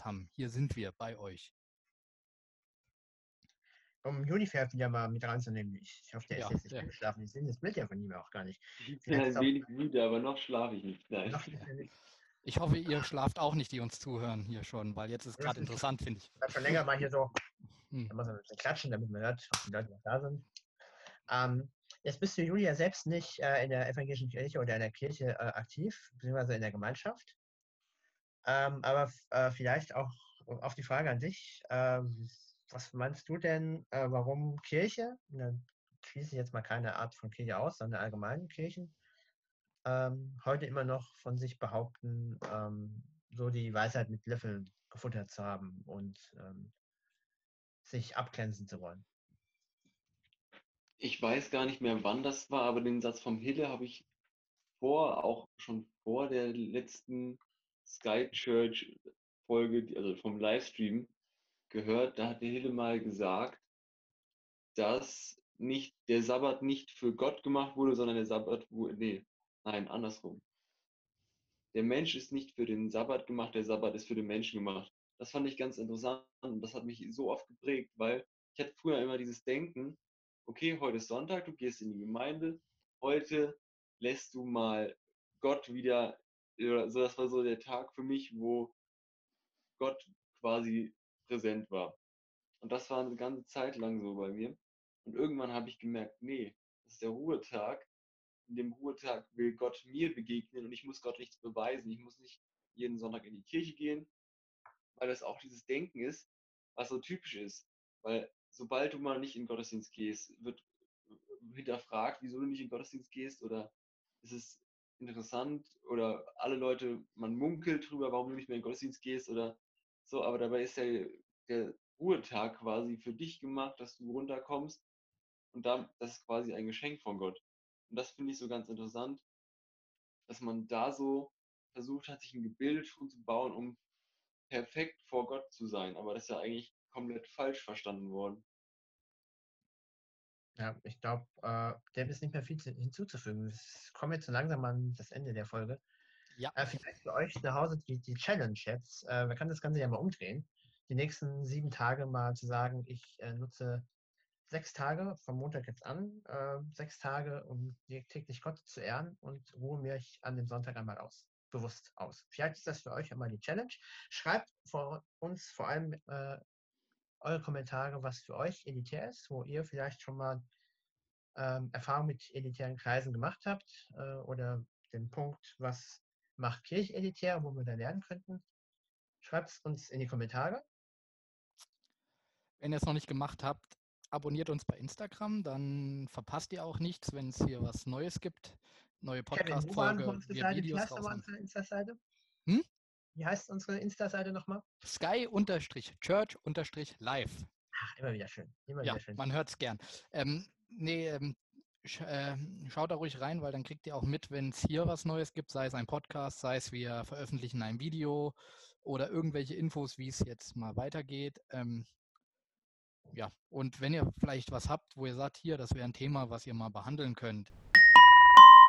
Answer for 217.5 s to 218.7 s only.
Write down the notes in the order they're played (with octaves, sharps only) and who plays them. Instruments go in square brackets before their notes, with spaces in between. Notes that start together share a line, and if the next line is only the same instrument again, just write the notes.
[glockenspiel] A#6
B5
C6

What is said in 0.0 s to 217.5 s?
haben, hier sind wir bei euch um Unifair wieder mal mit reinzunehmen. Ich hoffe, der ja, ist jetzt nicht ja. geschlafen. Ich sehe das Bild ja von ihm auch gar nicht. Ich bin ein wenig müde, aber noch schlafe ich nicht. Nein. Ich hoffe, ihr schlaft auch nicht, die uns zuhören hier schon, weil jetzt ist gerade interessant, finde ich. Ich habe schon länger mal hier so, hm. da muss man ein bisschen klatschen, damit man hört, ob die Leute noch da sind. Ähm, jetzt bist du, Julia, selbst nicht äh, in der evangelischen Kirche oder in der Kirche äh, aktiv, beziehungsweise in der Gemeinschaft. Ähm, aber äh, vielleicht auch auf die Frage an dich, ähm, was meinst du denn, äh, warum Kirche, ne, schließe ich jetzt mal keine Art von Kirche aus, sondern allgemein Kirchen, ähm, heute immer noch von sich behaupten, ähm, so die Weisheit mit Löffeln gefuttert zu haben und ähm, sich abgrenzen zu wollen? Ich weiß gar nicht mehr, wann das war, aber den Satz vom Hille habe ich vor, auch schon vor der letzten Sky Church Folge, also vom Livestream, gehört, da hat der Hille mal gesagt, dass nicht der Sabbat nicht für Gott gemacht wurde, sondern der Sabbat wurde, nee, nein, andersrum. Der Mensch ist nicht für den Sabbat gemacht, der Sabbat ist für den Menschen gemacht. Das fand ich ganz interessant und das hat mich so oft geprägt, weil ich hatte früher immer dieses Denken, okay, heute ist Sonntag, du gehst in die Gemeinde, heute lässt du mal Gott wieder, so das war so der Tag für mich, wo Gott quasi präsent war. Und das war eine ganze Zeit lang so bei mir. Und irgendwann habe ich gemerkt, nee, das ist der Ruhetag. In dem Ruhetag will Gott mir begegnen und ich muss Gott nichts beweisen. Ich muss nicht jeden Sonntag in die Kirche gehen, weil das auch dieses Denken ist, was so typisch ist. Weil sobald du mal nicht in Gottesdienst gehst, wird hinterfragt, wieso du nicht in Gottesdienst gehst oder ist es interessant oder alle Leute, man munkelt drüber, warum du nicht mehr in den Gottesdienst gehst oder so, aber dabei ist der, der Ruhetag quasi für dich gemacht, dass du runterkommst und da, das ist quasi ein Geschenk von Gott. Und das finde ich so ganz interessant, dass man da so versucht hat, sich ein Gebilde schon zu bauen, um perfekt vor Gott zu sein. Aber das ist ja eigentlich komplett falsch verstanden worden. Ja, ich glaube, äh, dem ist nicht mehr viel hinzuzufügen. Es kommen jetzt so langsam an das Ende der Folge. Ja. Äh, vielleicht für euch nach Hause die, die Challenge jetzt. Äh, man kann das Ganze ja mal umdrehen. Die nächsten sieben Tage mal zu sagen, ich äh, nutze sechs Tage vom Montag jetzt an, äh, sechs Tage, um täglich Gott zu ehren und ruhe mich an dem Sonntag einmal aus, bewusst aus. Vielleicht ist das für euch einmal die Challenge. Schreibt vor uns vor allem äh, eure Kommentare, was für euch elitär ist, wo ihr vielleicht schon mal ähm, Erfahrung mit elitären Kreisen gemacht habt äh, oder den Punkt, was macht Kirche elitär, wo wir da lernen könnten. Schreibt es uns in die Kommentare. Wenn ihr es noch nicht gemacht habt, abonniert uns bei Instagram, dann verpasst ihr auch nichts, wenn es hier was Neues gibt. Neue Podcast-Folge, wir Videos Insta-Seite? Hm? Wie heißt unsere Insta-Seite nochmal? Sky-Church-Live. Ach, immer wieder schön. Immer ja, wieder schön. man hört es gern. Ähm, nee, ähm, sch, äh, schaut da ruhig rein, weil dann kriegt ihr auch mit, wenn es hier was Neues gibt, sei es ein Podcast, sei es wir veröffentlichen ein Video oder irgendwelche Infos, wie es jetzt mal weitergeht. Ähm, ja, und wenn ihr vielleicht was habt, wo ihr sagt, hier, das wäre ein Thema, was ihr mal behandeln könnt